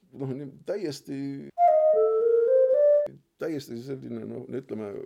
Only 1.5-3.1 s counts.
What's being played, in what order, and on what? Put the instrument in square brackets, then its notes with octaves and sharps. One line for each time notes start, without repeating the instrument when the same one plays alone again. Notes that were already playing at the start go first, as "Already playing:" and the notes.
[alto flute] F5
D#5
A4
A#4
C5
C5
D5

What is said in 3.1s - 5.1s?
täiesti selline noh, ütleme,